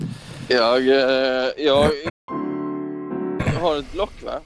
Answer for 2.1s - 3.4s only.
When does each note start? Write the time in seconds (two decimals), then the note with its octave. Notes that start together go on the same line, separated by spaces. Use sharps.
2.28 D3 F#3 A3 C4 C6
3.10 D3 F#3 A3 C4